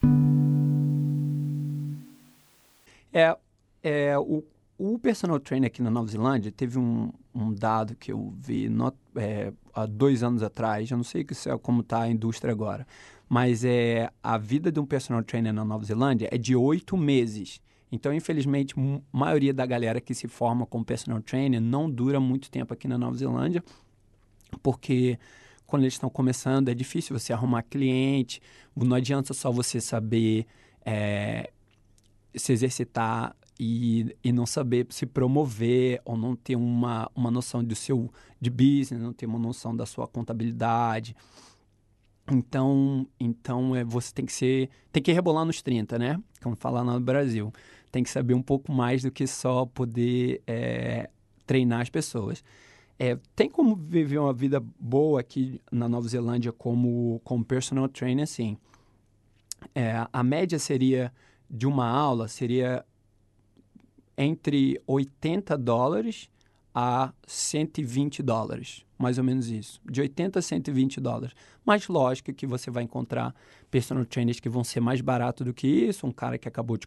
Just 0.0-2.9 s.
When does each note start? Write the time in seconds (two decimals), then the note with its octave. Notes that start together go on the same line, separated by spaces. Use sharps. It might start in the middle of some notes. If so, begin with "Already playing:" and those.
0.03 D3 B3